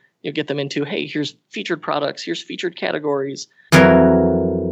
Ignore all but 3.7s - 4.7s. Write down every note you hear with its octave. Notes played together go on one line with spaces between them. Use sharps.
F2 E3 F#3 A#4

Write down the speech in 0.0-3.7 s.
you know get them into hey here's featured products here's featured categories